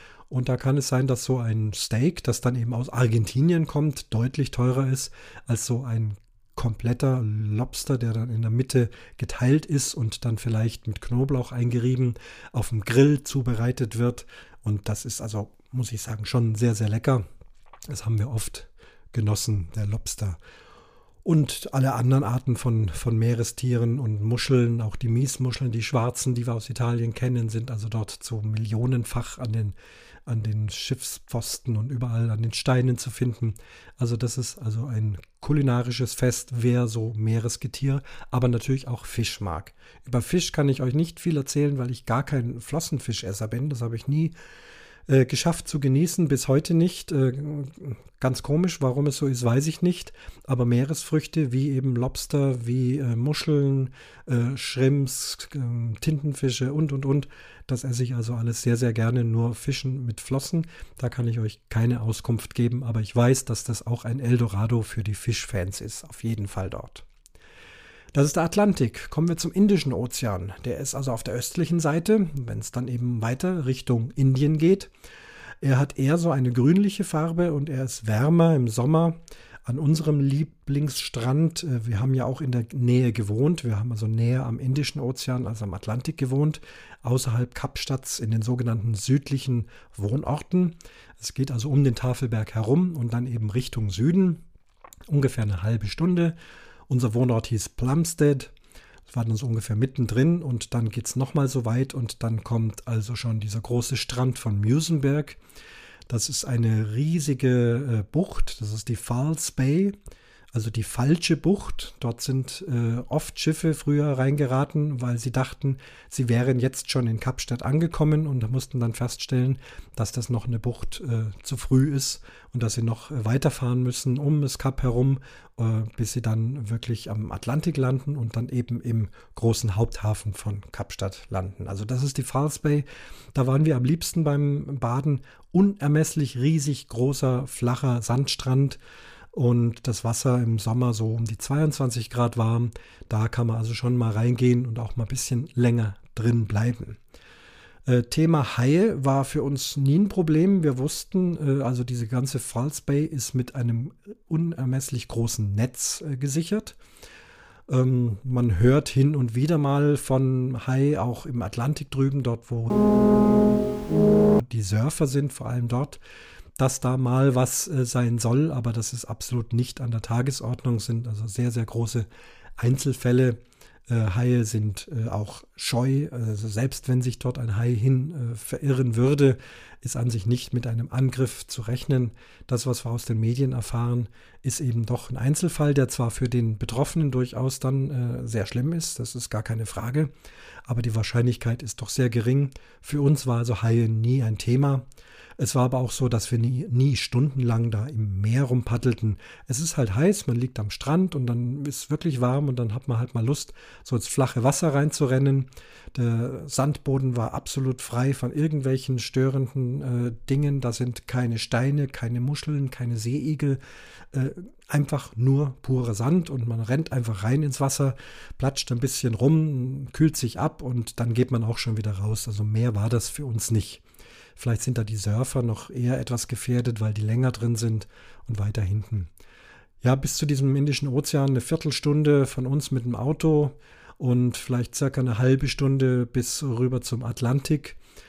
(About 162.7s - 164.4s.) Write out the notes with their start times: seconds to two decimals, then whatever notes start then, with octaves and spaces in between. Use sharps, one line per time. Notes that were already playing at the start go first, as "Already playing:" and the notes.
Already playing: C2 B2 G#3
163.87 D#2 D#3 G#3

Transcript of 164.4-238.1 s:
die Surfer sind, vor allem dort dass da mal was äh, sein soll, aber das ist absolut nicht an der Tagesordnung, sind also sehr, sehr große Einzelfälle. Äh, Haie sind äh, auch scheu, also selbst wenn sich dort ein Hai hin verirren würde, ist an sich nicht mit einem Angriff zu rechnen. Das, was wir aus den Medien erfahren, ist eben doch ein Einzelfall, der zwar für den Betroffenen durchaus dann sehr schlimm ist, das ist gar keine Frage, aber die Wahrscheinlichkeit ist doch sehr gering. Für uns war also Haie nie ein Thema. Es war aber auch so, dass wir nie, nie stundenlang da im Meer rumpaddelten. Es ist halt heiß, man liegt am Strand und dann ist es wirklich warm und dann hat man halt mal Lust, so ins flache Wasser reinzurennen. Der Sandboden war absolut frei von irgendwelchen störenden äh, Dingen. Da sind keine Steine, keine Muscheln, keine Seeigel. Äh, einfach nur pure Sand und man rennt einfach rein ins Wasser, platscht ein bisschen rum, kühlt sich ab und dann geht man auch schon wieder raus. Also mehr war das für uns nicht. Vielleicht sind da die Surfer noch eher etwas gefährdet, weil die länger drin sind und weiter hinten. Ja, bis zu diesem Indischen Ozean eine Viertelstunde von uns mit dem Auto und vielleicht circa eine halbe Stunde bis rüber zum Atlantik.